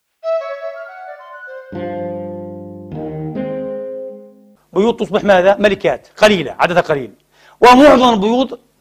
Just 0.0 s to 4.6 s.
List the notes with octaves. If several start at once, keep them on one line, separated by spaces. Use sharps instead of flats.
E5
C#5
E5
F6
F#5
D5
C6
F#6
C5
G2 F3
D#2 D#3
G#3 C4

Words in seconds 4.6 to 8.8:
بيوض تصبح ماذا؟ ملكات. قليلة عددها قليل. ومعظم البيوض